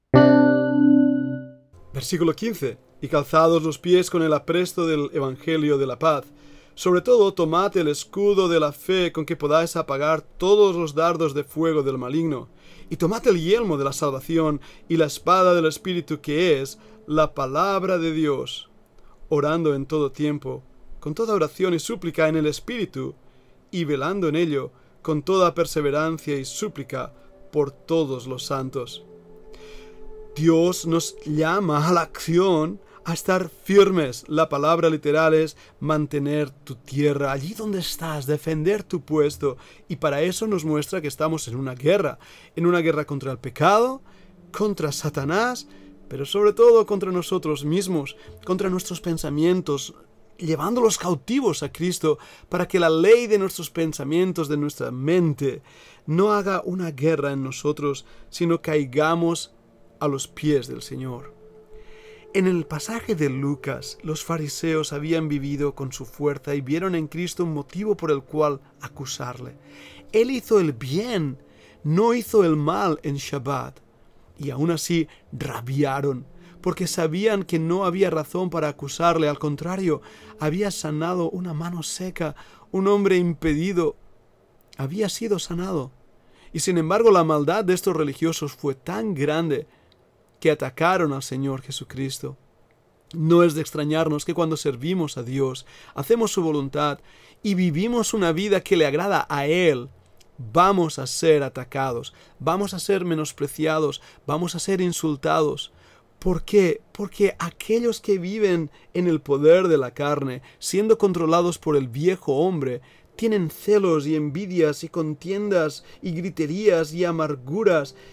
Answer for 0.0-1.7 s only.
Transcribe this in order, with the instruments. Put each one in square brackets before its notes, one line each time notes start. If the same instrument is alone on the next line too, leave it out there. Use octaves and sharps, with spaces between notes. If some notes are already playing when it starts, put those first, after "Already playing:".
[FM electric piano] C3 D4 F#6